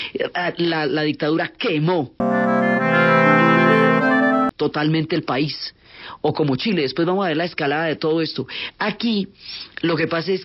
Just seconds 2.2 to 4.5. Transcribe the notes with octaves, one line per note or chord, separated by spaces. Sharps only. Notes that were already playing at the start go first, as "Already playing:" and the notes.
Already playing: C3 G3 A#3
D4
E4
F4
C3 E3 A3 C4
F4
E4
D4
E4
F4
A4
A#4
D3 A3 C4 C5
D5
D5
E5